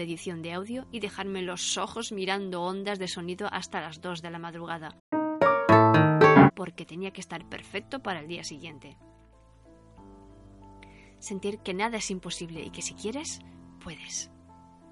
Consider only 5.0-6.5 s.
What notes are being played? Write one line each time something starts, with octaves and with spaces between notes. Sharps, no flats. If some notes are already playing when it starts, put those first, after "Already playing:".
D#4
A#4 C#5 D6
A2 A4 E5
D#3
G4 A4 C#5
D2 G2 C#3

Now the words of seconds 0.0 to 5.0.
de edición de audio y dejarme los ojos mirando ondas de sonido hasta las 2 de la madrugada,